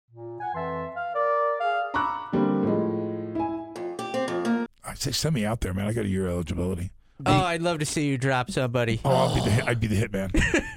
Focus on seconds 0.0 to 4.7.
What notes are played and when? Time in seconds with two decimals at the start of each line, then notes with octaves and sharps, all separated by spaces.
0.11 A#2
0.41 F#5 G#5
0.55 F2 E3 E5 A5 C6
0.95 F5
1.14 A#4 D5
1.60 G#4 F5
1.94 A#5 B5 C#6 D6 E6 F#6
2.32 D3 G3 A#3 C4
2.63 A2 F3 G#3
3.35 E4 G#5
3.76 F2
3.99 G4
4.14 C4
4.28 F2
4.45 A#3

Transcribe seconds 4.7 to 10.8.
I say send me out there, man. I got a year eligibility. Oh, I'd love to see you drop somebody. Oh, I'll be the hit, I'd be the hitman.